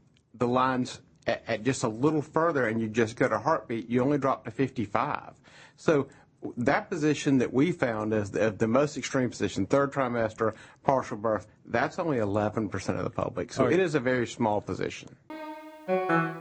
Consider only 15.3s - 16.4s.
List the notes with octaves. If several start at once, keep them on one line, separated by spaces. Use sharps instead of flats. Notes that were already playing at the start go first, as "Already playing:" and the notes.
Already playing: D#4
F#3 F#4
E3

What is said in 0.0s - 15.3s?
the lines at, at, just a little further, and you just go to heartbeat, you only drop to 55. So that position that we found as the, the most extreme position, third trimester, partial birth, that's only 11% of the public. So right. it is a very small position.